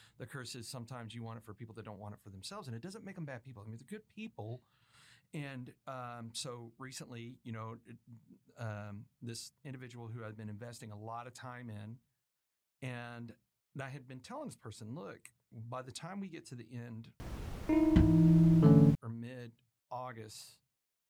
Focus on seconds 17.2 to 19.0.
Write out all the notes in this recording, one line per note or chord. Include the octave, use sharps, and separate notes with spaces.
D#4 E4
G#2 E3
D3 A3 C#4